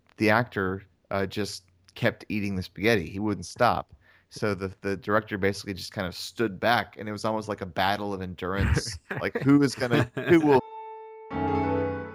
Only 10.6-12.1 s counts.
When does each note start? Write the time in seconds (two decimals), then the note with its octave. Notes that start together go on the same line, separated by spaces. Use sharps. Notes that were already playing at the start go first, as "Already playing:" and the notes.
Already playing: A4
11.31 F#2 D#3 A3 C#4 A4
11.48 G#4
11.55 A4
11.63 B4